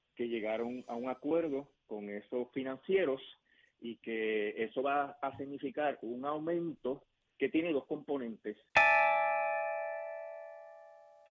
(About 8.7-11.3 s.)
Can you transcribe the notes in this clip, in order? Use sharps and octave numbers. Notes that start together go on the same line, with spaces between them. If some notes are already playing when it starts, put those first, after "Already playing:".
D5 E5 G#5 A5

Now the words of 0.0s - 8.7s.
que llegaron a un acuerdo con esos financieros y que eso va a significar un aumento que tiene dos componentes.